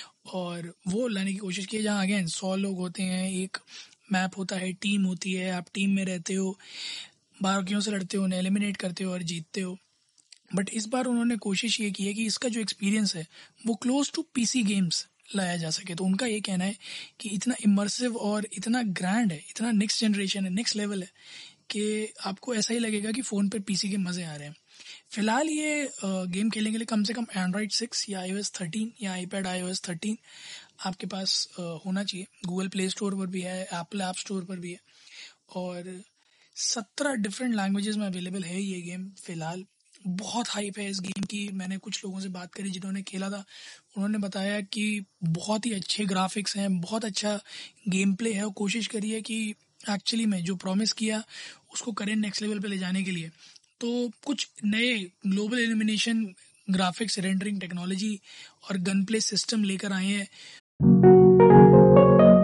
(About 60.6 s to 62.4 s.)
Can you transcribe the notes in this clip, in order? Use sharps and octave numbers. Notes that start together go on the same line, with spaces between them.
D#2 C#3 F#3 A#3
F#4
A#4
D#2 C#3 F#3 A#3 G#4
C5
C#5
F#3 A#3 D#5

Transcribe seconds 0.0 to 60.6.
और वो लाने की कोशिश की जहाँ अगेन सौ लोग होते हैं। एक मैप होता है टीम होती है। आप टीम में रहते हो, बाकियों से लड़ते हो, उन्हें एलिमिनेट करते हो और जीतते हो। बट इस बार उन्होंने कोशिश ये की है कि इसका जो एक्सपीरियंस है, वो क्लोज टू पीसी गेम्स लाया जा सके। तो उनका ये कहना है कि इतना इमर्सिव और इतना ग्रैंड है, इतना नेक्स्ट जनरेशन है नेक्स्ट लेवल है कि आपको ऐसा ही लगेगा कि फ़ोन पर पीसी के मज़े आ रहे हैं। फ़िलहाल ये गेम खेलने के लिए कम से कम एंड्रॉइड सिक्स या आई ओ एस थर्टीन या iPad I O S thirteen आपके पास होना चाहिए। गूगल प्ले स्टोर पर भी है एप्पल ऐप स्टोर पर भी है। और सत्रह डिफरेंट लैंग्वेजेस में अवेलेबल है ये गेम फ़िलहाल। बहुत हाइप है इस गेम की। मैंने कुछ लोगों से बात करी जिन्होंने खेला था। उन्होंने बताया कि बहुत ही अच्छे ग्राफिक्स हैं, बहुत अच्छा गेम प्ले है और कोशिश करी है कि एक्चुअली में जो प्रॉमिस किया, उसको करेंट नेक्स्ट लेवल पे ले जाने के लिए। तो कुछ नए global elimination graphics rendering technology और गन प्ले सिस्टम लेकर आए हैं।